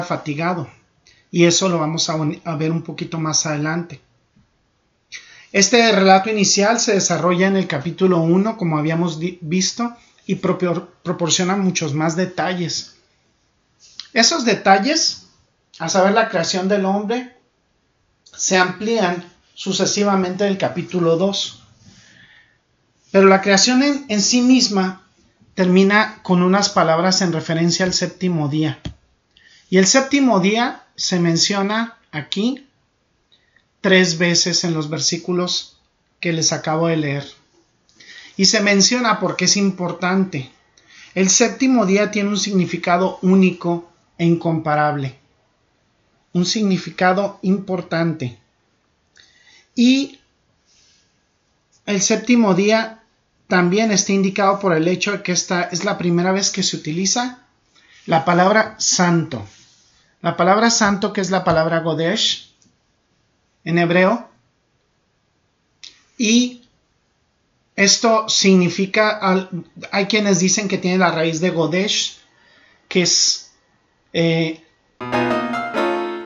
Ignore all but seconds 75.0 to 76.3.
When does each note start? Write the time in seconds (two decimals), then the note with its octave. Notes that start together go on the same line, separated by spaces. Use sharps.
75.01 B2
75.12 B1 B2 B3 D#4 F4 G#5
75.30 A#3 D#4 D#5
75.53 F5 E6 F6
75.74 A3 C#4 D#4 F4 A4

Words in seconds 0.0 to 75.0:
fatigado y eso lo vamos a, ver un poquito más adelante. Este relato inicial se desarrolla en el capítulo 1, como habíamos visto, y proporciona muchos más detalles. Esos detalles, a saber la creación del hombre, se amplían sucesivamente en el capítulo 2. Pero la creación en, en sí misma termina con unas palabras en referencia al séptimo día. Y el séptimo día se menciona aquí tres veces en los versículos que les acabo de leer. Y se menciona porque es importante. El séptimo día tiene un significado único e incomparable. Un significado importante. Y el séptimo día también está indicado por el hecho de que esta es la primera vez que se utiliza la palabra santo. La palabra santo, que es la palabra Godesh en hebreo, y esto significa, hay quienes dicen que tiene la raíz de Godesh, que es eh,